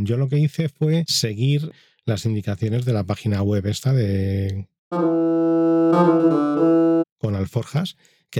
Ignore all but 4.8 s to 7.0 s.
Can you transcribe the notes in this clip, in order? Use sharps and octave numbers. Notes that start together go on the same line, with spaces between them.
F3
E3
F3
E3
E3
D3
E3